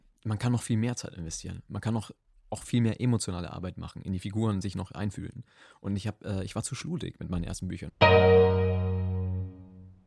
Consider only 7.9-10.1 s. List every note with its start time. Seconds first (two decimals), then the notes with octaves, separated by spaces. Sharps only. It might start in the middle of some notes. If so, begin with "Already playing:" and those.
8.01 F#2 A#4 D#5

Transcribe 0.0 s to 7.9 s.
man kann noch viel mehr Zeit investieren. Man kann noch auch viel mehr emotionale Arbeit machen, in die Figuren sich noch einfühlen. Und ich habe, äh, ich war zu schludig mit meinen ersten Büchern.